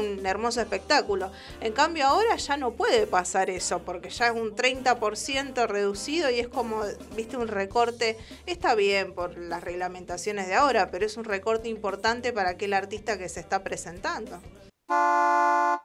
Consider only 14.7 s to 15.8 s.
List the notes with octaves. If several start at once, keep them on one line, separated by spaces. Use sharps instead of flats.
D4 F4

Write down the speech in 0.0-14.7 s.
un hermoso espectáculo. En cambio ahora ya no puede pasar eso, porque ya es un 30% reducido y es como, viste, un recorte, está bien por las reglamentaciones de ahora, pero es un recorte importante para aquel artista que se está presentando.